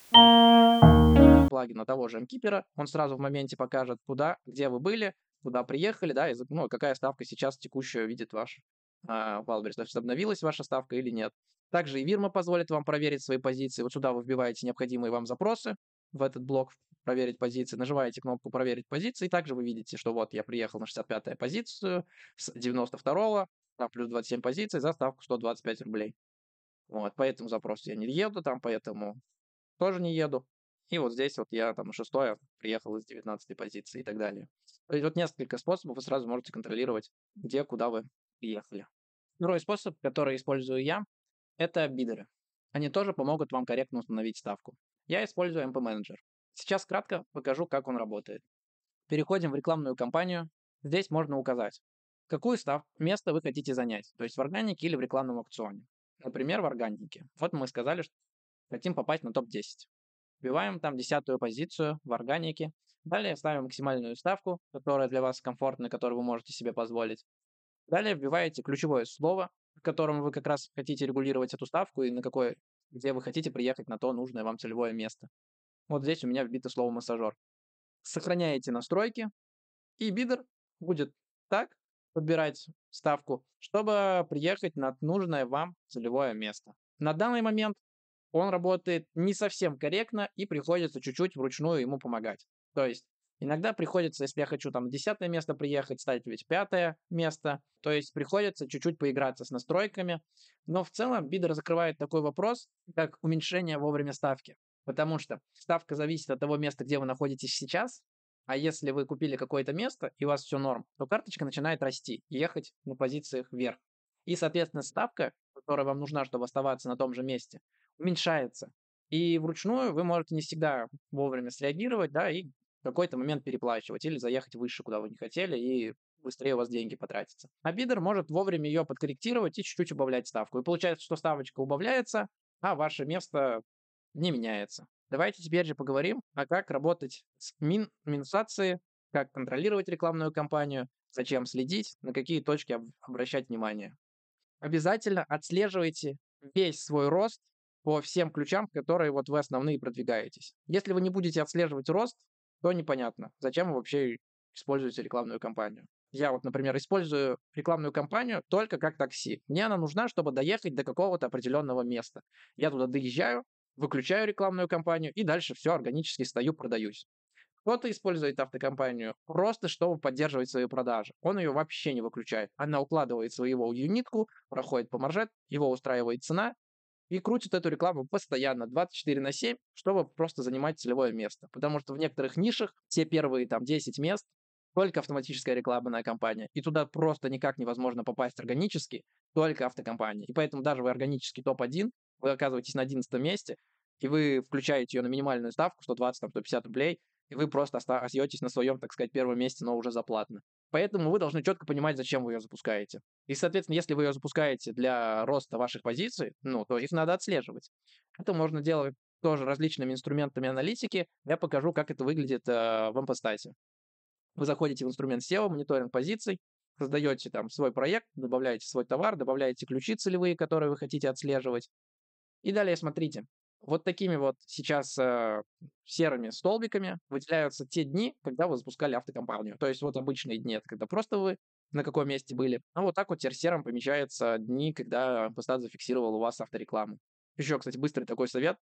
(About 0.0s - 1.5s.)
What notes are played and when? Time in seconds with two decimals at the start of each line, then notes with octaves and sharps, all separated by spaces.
0.14 A#3 A#5 G7
0.82 D#2
1.16 C#4 D#4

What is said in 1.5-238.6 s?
плагина того же MKeeper, он сразу в моменте покажет, куда, где вы были, куда приехали, да, и, ну, какая ставка сейчас текущая видит ваш а, Wildberries, то есть обновилась ваша ставка или нет. Также и Вирма позволит вам проверить свои позиции. Вот сюда вы вбиваете необходимые вам запросы в этот блок проверить позиции, нажимаете кнопку проверить позиции, и также вы видите, что вот я приехал на 65 позицию с 92 там плюс 27 позиций за ставку 125 рублей. Вот, по этому запросу я не еду там, поэтому тоже не еду. И вот здесь вот я там 6 приехал из 19 позиции и так далее. То есть вот несколько способов вы сразу можете контролировать, где, куда вы приехали. Второй способ, который использую я, это бидеры. Они тоже помогут вам корректно установить ставку. Я использую MP Manager. Сейчас кратко покажу, как он работает. Переходим в рекламную кампанию. Здесь можно указать, какую ставку, место вы хотите занять, то есть в органике или в рекламном аукционе. Например, в органике. Вот мы сказали, что хотим попасть на топ-10. Вбиваем там десятую позицию в органике. Далее ставим максимальную ставку, которая для вас комфортна, которую вы можете себе позволить. Далее вбиваете ключевое слово, которым вы как раз хотите регулировать эту ставку и на какое, где вы хотите приехать на то нужное вам целевое место. Вот здесь у меня вбито слово массажер. Сохраняете настройки, и бидер будет так подбирать ставку, чтобы приехать на нужное вам целевое место. На данный момент он работает не совсем корректно и приходится чуть-чуть вручную ему помогать. То есть иногда приходится, если я хочу там десятое место приехать, ставить ведь пятое место. То есть приходится чуть-чуть поиграться с настройками. Но в целом бидер закрывает такой вопрос, как уменьшение вовремя ставки. Потому что ставка зависит от того места, где вы находитесь сейчас, а если вы купили какое-то место и у вас все норм, то карточка начинает расти, ехать на позициях вверх. И, соответственно, ставка, которая вам нужна, чтобы оставаться на том же месте, уменьшается. И вручную вы можете не всегда вовремя среагировать, да, и какой-то момент переплачивать или заехать выше, куда вы не хотели, и быстрее у вас деньги потратятся. А бидер может вовремя ее подкорректировать и чуть-чуть убавлять ставку. И получается, что ставочка убавляется, а ваше место не меняется. Давайте теперь же поговорим, а как работать с мин минусацией, как контролировать рекламную кампанию, зачем следить, на какие точки обращать внимание. Обязательно отслеживайте весь свой рост по всем ключам, которые вот вы основные продвигаетесь. Если вы не будете отслеживать рост, то непонятно, зачем вообще используете рекламную кампанию. Я вот, например, использую рекламную кампанию только как такси. Мне она нужна, чтобы доехать до какого-то определенного места. Я туда доезжаю, выключаю рекламную кампанию и дальше все органически стою, продаюсь. Кто-то использует автокомпанию просто, чтобы поддерживать свои продажи. Он ее вообще не выключает. Она укладывает своего юнитку, проходит по маржет, его устраивает цена и крутит эту рекламу постоянно, 24 на 7, чтобы просто занимать целевое место. Потому что в некоторых нишах те первые там 10 мест только автоматическая рекламная кампания. И туда просто никак невозможно попасть органически, только автокомпания. И поэтому даже вы органический топ-1 вы оказываетесь на 11 месте, и вы включаете ее на минимальную ставку, 120, там, 150 рублей, и вы просто остаетесь на своем, так сказать, первом месте, но уже заплатно. Поэтому вы должны четко понимать, зачем вы ее запускаете. И, соответственно, если вы ее запускаете для роста ваших позиций, ну, то их надо отслеживать. Это можно делать тоже различными инструментами аналитики. Я покажу, как это выглядит э, в Ампостате. Вы заходите в инструмент SEO, мониторинг позиций, создаете там свой проект, добавляете свой товар, добавляете ключи целевые, которые вы хотите отслеживать, и далее смотрите, вот такими вот сейчас э, серыми столбиками выделяются те дни, когда вы запускали автокомпанию. То есть вот обычные дни, это когда просто вы на каком месте были. А вот так вот теперь серым помечаются дни, когда Постат зафиксировал у вас авторекламу. Еще, кстати, быстрый такой совет.